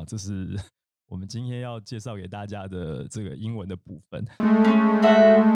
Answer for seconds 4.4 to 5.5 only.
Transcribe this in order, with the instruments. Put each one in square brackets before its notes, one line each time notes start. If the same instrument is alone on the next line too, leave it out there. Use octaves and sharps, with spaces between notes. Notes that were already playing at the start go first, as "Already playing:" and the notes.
Already playing: [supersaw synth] G#3 A3
[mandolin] C#4
F#4 A4 E5